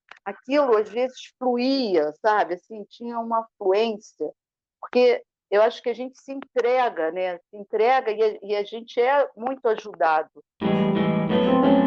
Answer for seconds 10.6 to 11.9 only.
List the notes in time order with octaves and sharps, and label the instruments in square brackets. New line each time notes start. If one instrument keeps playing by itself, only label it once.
[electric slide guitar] A2 E3 G#3 [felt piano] G3
[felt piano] G3
[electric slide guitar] A2 E3 G#3
[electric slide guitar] A2 F#3 A3 [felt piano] B3
[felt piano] C4
[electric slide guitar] A2 F#3 A3 [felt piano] C#4